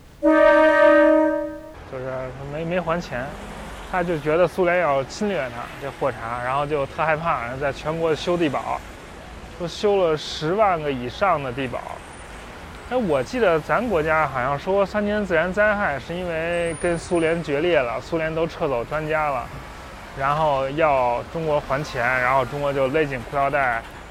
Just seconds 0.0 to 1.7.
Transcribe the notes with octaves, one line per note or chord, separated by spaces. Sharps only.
D#4 D5